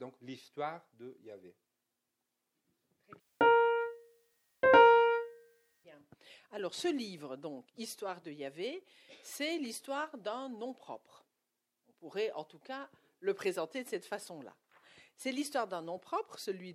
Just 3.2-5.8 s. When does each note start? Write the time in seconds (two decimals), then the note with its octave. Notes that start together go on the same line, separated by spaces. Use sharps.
3.41 A#4
4.63 C5
4.74 A#4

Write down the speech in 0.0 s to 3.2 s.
donc L'histoire de Yahvé. Très